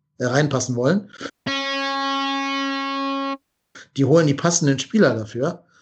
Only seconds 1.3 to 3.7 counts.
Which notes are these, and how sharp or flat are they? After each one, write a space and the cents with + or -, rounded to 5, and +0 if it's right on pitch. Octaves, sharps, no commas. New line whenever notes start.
C#4 -20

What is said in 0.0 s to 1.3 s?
äh, reinpassen wollen.